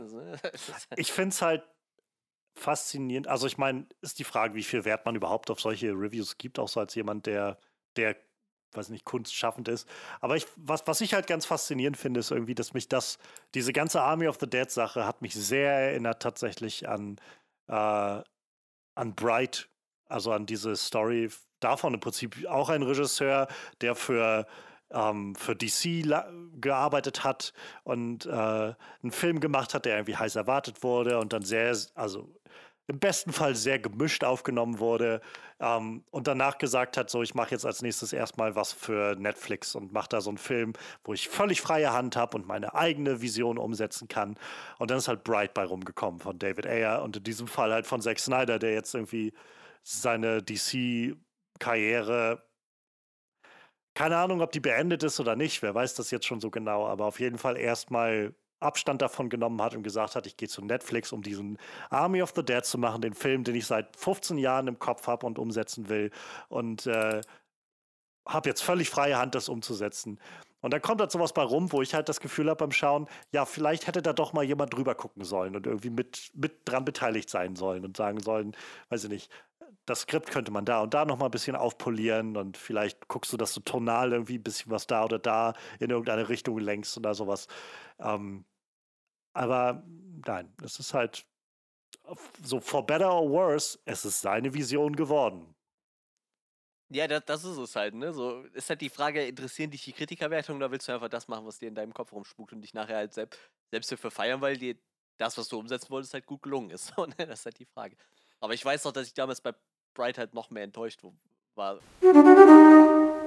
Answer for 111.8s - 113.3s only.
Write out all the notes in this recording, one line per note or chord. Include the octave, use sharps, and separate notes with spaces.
F#4
D4
F#4
G4
D#4